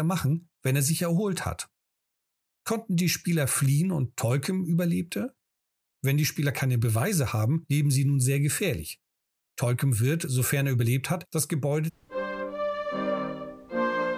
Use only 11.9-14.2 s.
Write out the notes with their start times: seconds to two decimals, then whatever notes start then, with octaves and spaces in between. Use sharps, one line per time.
12.12 G3 D4 C5
12.51 D5
12.91 D#3 G3 C4
13.72 F3 A#3 D4 C5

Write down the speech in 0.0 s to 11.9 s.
machen, wenn er sich erholt hat? Konnten die Spieler fliehen und Tolkien überlebte? Wenn die Spieler keine Beweise haben, leben sie nun sehr gefährlich. Tolkien wird, sofern er überlebt hat, das Gebäude